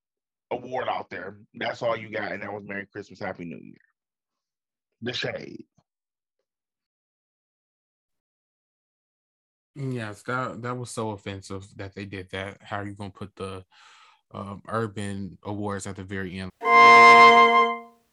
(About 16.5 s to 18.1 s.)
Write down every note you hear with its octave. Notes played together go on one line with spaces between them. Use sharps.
A#3 C6